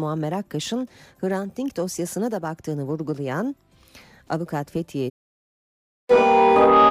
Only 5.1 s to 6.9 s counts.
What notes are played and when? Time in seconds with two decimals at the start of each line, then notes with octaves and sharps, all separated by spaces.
6.10 G3 A#3 E4 B4
6.55 C#4 D#5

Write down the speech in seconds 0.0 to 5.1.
Muammer Akkaş'ın Hrant Dink dosyasına da baktığını vurgulayan Avukat Fethiye